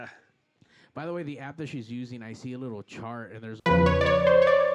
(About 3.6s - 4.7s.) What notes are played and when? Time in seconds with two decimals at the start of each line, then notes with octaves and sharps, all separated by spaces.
3.66 E2 C#3 F3 B4
3.86 C#5
4.01 D5
4.06 C#5
4.27 C5
4.42 C#5
4.47 D5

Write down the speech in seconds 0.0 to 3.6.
Yeah. By the way, the app that she's using, I see a little chart, and there's